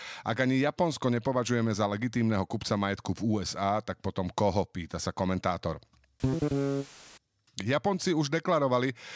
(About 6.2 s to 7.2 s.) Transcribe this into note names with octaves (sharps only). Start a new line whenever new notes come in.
C3
E3
D3
C#3